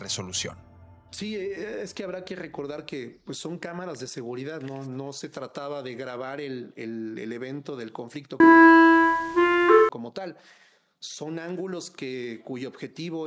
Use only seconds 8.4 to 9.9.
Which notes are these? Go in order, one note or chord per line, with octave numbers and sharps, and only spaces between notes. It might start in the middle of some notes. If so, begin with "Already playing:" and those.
Already playing: E4
F4
A4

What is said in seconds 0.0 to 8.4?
resolución. Sí, eh, es que habrá que recordar que pues, son cámaras de seguridad, no, no se trataba de grabar el, el, el evento del conflicto